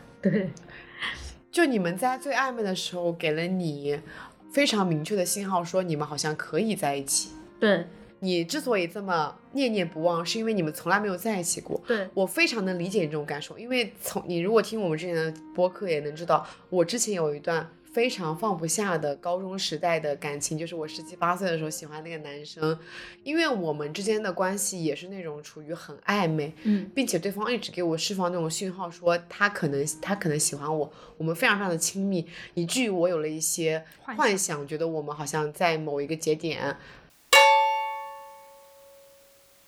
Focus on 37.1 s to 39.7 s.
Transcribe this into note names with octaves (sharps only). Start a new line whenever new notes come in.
C#5 A5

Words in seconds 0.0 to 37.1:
对，就你们在最暧昧的时候，给了你非常明确的信号，说你们好像可以在一起。对。你之所以这么念念不忘，是因为你们从来没有在一起过。对我非常能理解你这种感受，因为从你如果听我们之前的播客，也能知道我之前有一段非常放不下的高中时代的感情，就是我十七八岁的时候喜欢那个男生，因为我们之间的关系也是那种处于很暧昧，嗯，并且对方一直给我释放那种讯号，说他可能他可能喜欢我，我们非常非常的亲密，以至于我有了一些幻想，觉得我们好像在某一个节点。